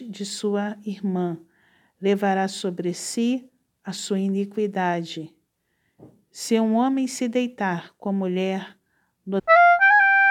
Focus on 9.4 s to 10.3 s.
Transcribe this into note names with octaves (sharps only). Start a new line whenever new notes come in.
E5
F5
G5
G#5
G5